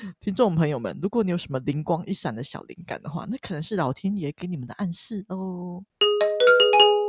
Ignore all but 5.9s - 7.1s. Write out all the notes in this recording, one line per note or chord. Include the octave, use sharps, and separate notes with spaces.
G#4
D#5
B4
F6
G#4
G#5
G#4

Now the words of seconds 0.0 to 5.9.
听众朋友们，如果你有什么灵光一闪的小灵感的话，那可能是老天爷给你们的暗示哦。